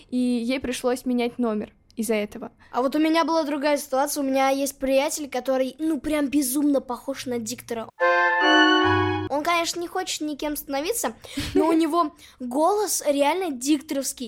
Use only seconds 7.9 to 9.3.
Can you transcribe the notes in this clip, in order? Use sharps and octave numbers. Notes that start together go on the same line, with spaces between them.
F4 C5 A5
D#4 F#4 D5 F5 F#6
G2 G#5 B5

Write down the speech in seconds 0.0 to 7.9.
и ей пришлось менять номер из-за этого. А вот у меня была другая ситуация. У меня есть приятель, который, ну, прям безумно похож на диктора.